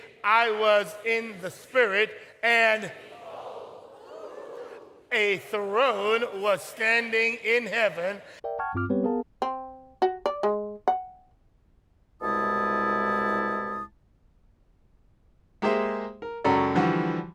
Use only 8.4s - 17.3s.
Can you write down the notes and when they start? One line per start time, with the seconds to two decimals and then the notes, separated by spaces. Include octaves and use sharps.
8.44 A#4 D5 E5 G5
8.59 F#5 G5 A5 C#6 F6 G#6
8.75 G2 C4 F4 D6 F6
8.89 G3 B3 C4 G4 B4 C#5
9.04 B3 G#4 A#4 F5 A5
9.42 C4
10.02 F#4
10.26 D5
10.43 G#3
10.88 F#5
12.22 C2 B2 G#3 E4 A5 D#6
15.62 G#3 A#3 G4 G#4 C5 E5
16.22 A#4
16.44 C#2 F#2 F#3 C#4 A4 D5
16.75 D3 E3 F3 G3 F#4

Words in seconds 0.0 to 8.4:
I was in the Spirit, and a throne was standing in heaven